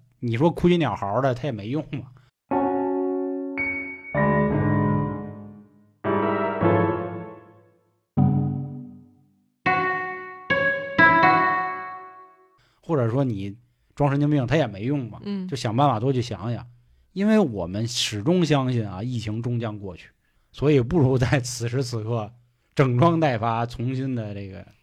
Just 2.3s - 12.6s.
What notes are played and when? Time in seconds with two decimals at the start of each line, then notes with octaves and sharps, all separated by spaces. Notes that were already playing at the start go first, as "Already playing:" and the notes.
2.51 C#4 F#4 A5
3.58 C#7
4.15 D2 G#3 D5 B5 A#6
4.50 B1 G#2 D3 D#4
6.04 G#2 G3 E4
6.22 A#4 E5
6.61 G#2 E3 F3 F4 A4 C#5
8.17 G2 C#3 G3 B3 D4
9.66 F#4
10.50 C#5
10.98 E4
11.23 F#4